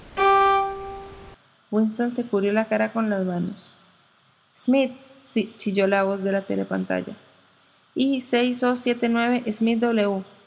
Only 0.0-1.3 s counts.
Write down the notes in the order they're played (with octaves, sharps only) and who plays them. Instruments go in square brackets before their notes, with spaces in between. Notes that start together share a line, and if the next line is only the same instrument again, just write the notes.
[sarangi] G4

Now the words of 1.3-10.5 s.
Winston se cubrió la cara con las manos. Smith, chilló la voz de la telepantalla. I 6079 Smith W.